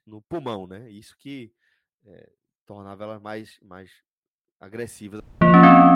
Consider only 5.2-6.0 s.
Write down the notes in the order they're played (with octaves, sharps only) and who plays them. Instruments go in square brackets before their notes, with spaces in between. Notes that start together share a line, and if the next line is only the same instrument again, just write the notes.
[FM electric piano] F3 [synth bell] A#3
[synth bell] C#4
C4